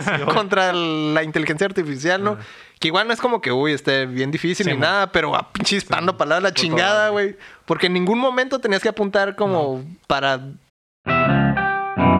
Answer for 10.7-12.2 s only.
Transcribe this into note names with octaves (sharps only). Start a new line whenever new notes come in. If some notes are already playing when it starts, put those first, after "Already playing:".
E2 C3 G4 E5
C#2 F3
G4 G5
C2 F#2 B2 E3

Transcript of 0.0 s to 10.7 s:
contra la inteligencia artificial, ¿no? Que igual no es como que, uy, esté bien difícil Sí, ni nada, pero a pinche para la chingada, güey. Porque en ningún momento tenías que apuntar como para